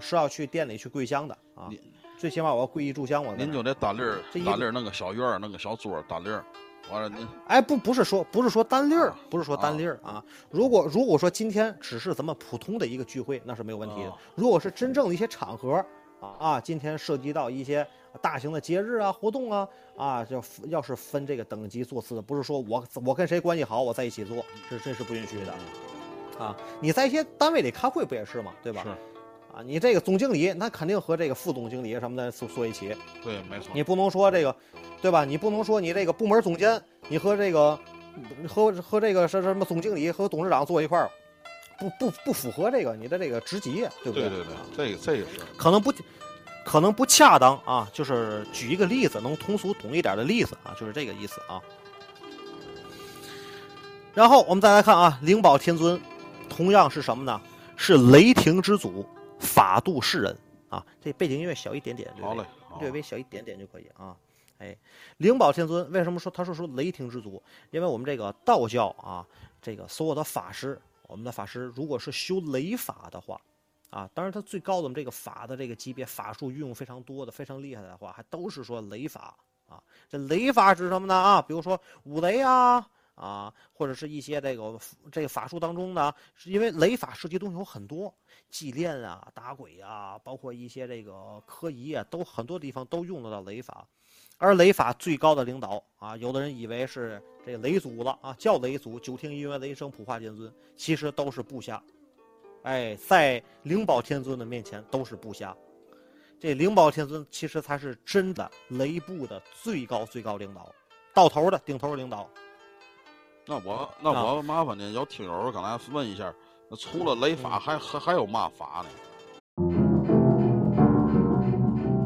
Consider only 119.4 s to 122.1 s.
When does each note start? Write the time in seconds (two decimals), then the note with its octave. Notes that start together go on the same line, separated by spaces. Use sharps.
119.58 F2
119.74 C#3 E3 G#3
119.92 E2
120.09 C3 E3 A3
120.26 C#2
120.44 B2 G#3
120.61 E1
120.78 D2 D3 F#3 A#3
120.94 D2
121.13 C#3 F#3 A#3
121.30 C2
121.46 B2 F#3
121.64 D2
121.80 C3 E3 G3